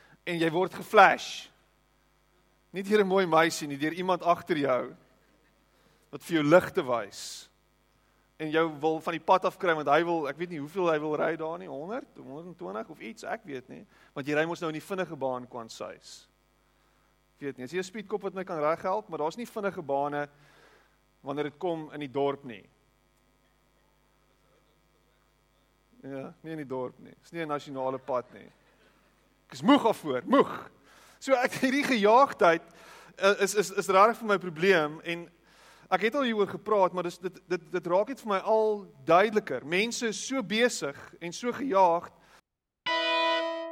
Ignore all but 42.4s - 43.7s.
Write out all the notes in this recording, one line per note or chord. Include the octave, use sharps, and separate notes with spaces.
E4 B4 D#5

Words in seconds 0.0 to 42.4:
en jy word geflash. Nie deur 'n mooi meisie nie, deur iemand agter jou wat vir jou ligte wys en jou wil van die pad af kry want hy wil, ek weet nie hoeveel hy wil ry daar nie, 100, 120 of iets, ek weet nie, want jy ry mos nou in die vinnige baan kwansuis. Ek weet nie, as jy 'n speedkop wat my kan reghelp, maar daar's nie vinnige bane wanneer dit kom in die dorp nie. Ja, nie in die dorp nie. Dis nie 'n nasionale pad nie. Ek is moeg afvoer, moeg. So ek hierdie gejaagdheid uh, is is is regtig vir my probleem en ek het al hieroor gepraat, maar dis dit dit dit raak net vir my al duideliker. Mense is so besig en so gejaagd